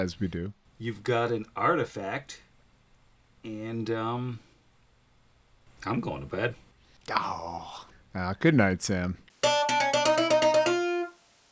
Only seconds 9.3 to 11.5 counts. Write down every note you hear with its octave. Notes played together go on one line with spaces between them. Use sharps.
D4
D4
C#4
D4
D#4
E4
D#4
D#4
D#4
F4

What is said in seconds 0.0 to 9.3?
as we do. You've got an artifact, and um, I'm going to bed. Oh. Ah, good night, Sam.